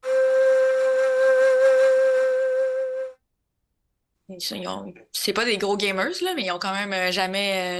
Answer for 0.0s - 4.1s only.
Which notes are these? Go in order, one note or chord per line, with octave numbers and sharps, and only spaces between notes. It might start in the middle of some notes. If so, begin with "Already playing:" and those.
C5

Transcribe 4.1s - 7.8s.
ils ont- c'est pas des gros gamers, là, mais ils ont quand même euh, jamais,